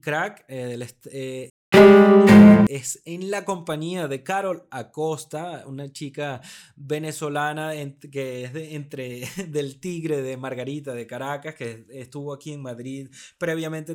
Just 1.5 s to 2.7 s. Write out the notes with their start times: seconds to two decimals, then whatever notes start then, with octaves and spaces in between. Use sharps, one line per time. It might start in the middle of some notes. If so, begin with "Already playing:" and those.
1.74 G3 G#3 G4
2.28 D#2 A2 F3 G#3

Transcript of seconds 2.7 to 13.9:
es en la compañía de Carol Acosta, una chica venezolana que es de, entre del Tigre de Margarita de Caracas, que estuvo aquí en Madrid. Previamente